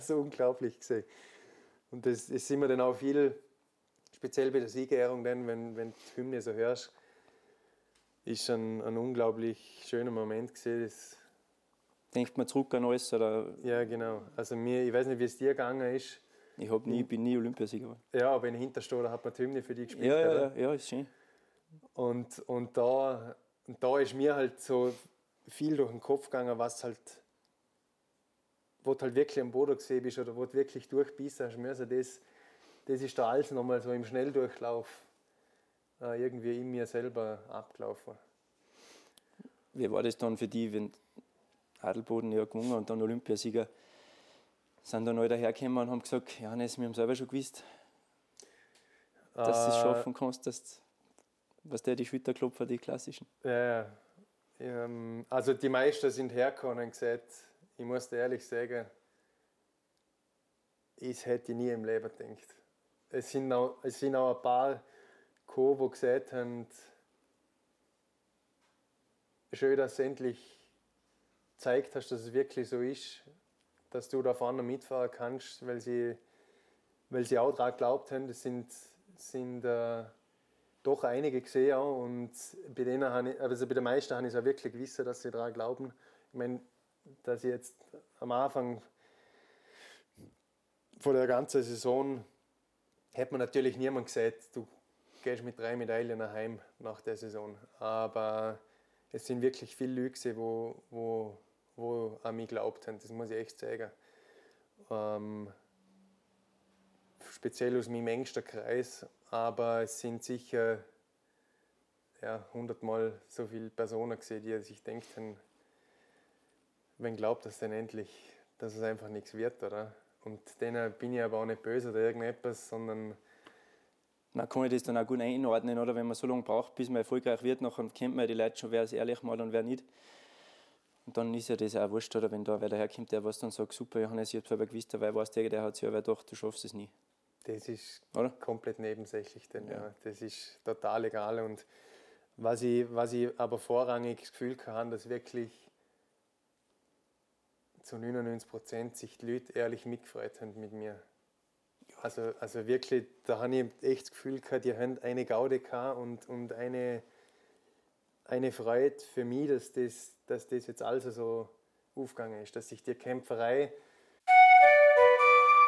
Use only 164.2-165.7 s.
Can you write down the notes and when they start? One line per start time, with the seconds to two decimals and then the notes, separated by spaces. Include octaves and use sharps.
164.28 F#5
164.62 D5
164.96 B4
165.19 D6